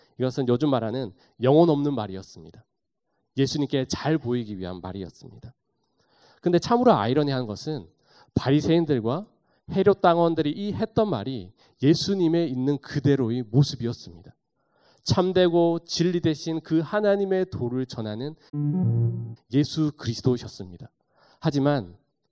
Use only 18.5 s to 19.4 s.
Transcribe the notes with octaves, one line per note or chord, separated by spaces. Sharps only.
D3
D3
F#3
A#2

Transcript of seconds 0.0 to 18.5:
이것은 요즘 말하는 영혼 없는 말이었습니다. 예수님께 잘 보이기 위한 말이었습니다. 근데 참으로 아이러니한 것은 바리새인들과 헤롯 당원들이 이 했던 말이 예수님의 있는 그대로의 모습이었습니다. 참되고 진리 대신 그 하나님의 도를 전하는